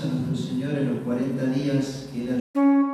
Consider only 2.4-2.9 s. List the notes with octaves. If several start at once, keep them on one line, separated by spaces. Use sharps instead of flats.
C#4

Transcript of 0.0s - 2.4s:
a nuestro Señor en los 40 días que Él